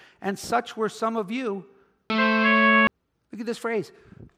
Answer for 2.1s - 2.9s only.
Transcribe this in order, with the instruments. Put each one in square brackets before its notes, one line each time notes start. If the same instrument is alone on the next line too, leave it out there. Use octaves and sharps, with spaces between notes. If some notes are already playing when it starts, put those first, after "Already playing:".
Already playing: [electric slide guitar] A3
[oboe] C5
C#5